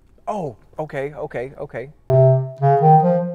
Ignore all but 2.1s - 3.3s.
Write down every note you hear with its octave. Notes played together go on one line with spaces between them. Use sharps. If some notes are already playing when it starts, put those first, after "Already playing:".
Already playing: C3
C#3
D#3
F3